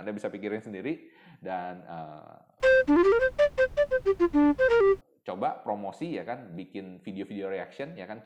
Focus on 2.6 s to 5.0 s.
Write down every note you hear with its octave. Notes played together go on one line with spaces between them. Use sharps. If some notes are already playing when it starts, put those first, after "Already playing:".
C5
D4
F4
G4
A#4
C5
D5
C5
D5
C5
G4
F4
D4
C5
A#4
G4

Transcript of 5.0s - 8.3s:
coba promosi, ya kan? Bikin video-video reaction, ya kan?